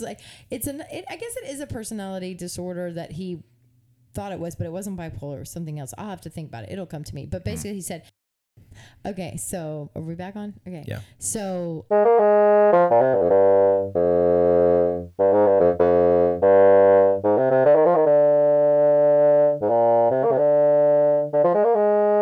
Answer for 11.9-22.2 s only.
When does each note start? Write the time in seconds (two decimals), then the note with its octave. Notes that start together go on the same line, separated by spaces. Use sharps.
11.91 G#3
12.05 A#3
12.19 G#3
12.73 F3
12.91 A#2
13.00 C3
13.14 G2
13.22 F2
13.30 G2
13.95 F2
15.19 G2
15.32 G#2
15.46 G2
15.60 F2
15.79 F2
16.42 G2
17.24 G#2
17.37 C3
17.51 C3
17.65 D3
17.75 D#3
17.85 F3
17.95 D#3
18.06 D3
19.61 G#2
19.69 A#2
20.11 C3
20.24 A#3
20.32 C3
20.38 D3
21.33 D3
21.44 F3
21.54 G#3
21.64 A#3
21.75 G#3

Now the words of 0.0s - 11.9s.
like it's an. It, I guess it is a personality disorder that he thought it was, but it wasn't bipolar. It was something else. I'll have to think about it. It'll come to me. But basically, he said, "Okay, so are we back on? Okay, Yeah. So,